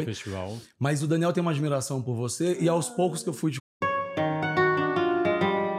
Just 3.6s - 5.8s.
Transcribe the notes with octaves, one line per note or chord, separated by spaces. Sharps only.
C#5
D#3
F#5
F#4
D4
F4
G#3
G3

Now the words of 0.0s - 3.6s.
festival. Mas o Daniel tem uma admiração por você, e aos poucos que eu fui te